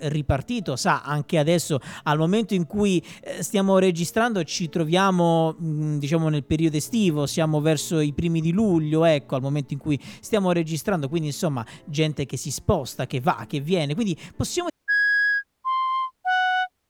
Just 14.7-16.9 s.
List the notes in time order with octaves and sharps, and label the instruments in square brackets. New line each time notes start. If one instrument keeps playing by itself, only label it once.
[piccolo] G#6
C6
F#5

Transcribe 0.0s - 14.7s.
ripartito. Sa, anche adesso, al momento in cui eh, stiamo registrando, ci troviamo, mm, diciamo, nel periodo estivo, siamo verso i primi di luglio, ecco, al momento in cui stiamo registrando, quindi insomma, gente che si sposta, che va, che viene. Quindi possiamo